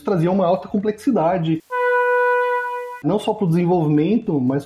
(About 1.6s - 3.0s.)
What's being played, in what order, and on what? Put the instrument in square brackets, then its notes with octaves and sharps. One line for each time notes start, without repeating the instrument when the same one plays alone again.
[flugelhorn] B4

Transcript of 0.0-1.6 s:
trazia uma alta complexidade,